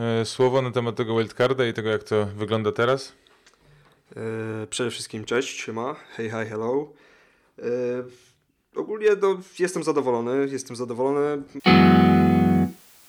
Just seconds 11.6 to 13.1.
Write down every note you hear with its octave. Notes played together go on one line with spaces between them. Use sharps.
F#2 E3 F#3 G#3 B3 F#4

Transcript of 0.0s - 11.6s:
słowo na temat tego wildcarda i tego, jak to wygląda teraz? E, przede wszystkim cześć, siema, hey, hi, hello. E, ogólnie no, jestem zadowolony, jestem zadowolony.